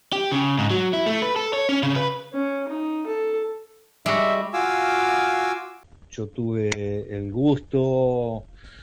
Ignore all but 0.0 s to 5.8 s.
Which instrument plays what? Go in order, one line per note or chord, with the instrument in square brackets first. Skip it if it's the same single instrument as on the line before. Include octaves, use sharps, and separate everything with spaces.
[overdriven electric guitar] G4
C#3
G#2
F#3
E4
A3
B4
A4
C#5
C#4
C#3
B4
[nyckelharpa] C#4
D#4
A4
[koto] G3 F#4 [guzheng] G#3 [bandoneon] E5
[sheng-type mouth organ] F4 F#4 F5 G#5 D6 E6